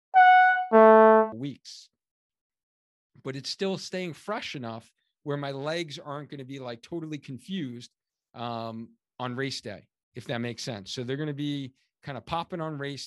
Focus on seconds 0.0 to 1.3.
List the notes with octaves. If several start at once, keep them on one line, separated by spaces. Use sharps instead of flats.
F#5
A3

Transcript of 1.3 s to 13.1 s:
of weeks. But it's still staying fresh enough where my legs aren't going to be like totally confused um, on race day, if that makes sense. So they're going to be kind of popping on race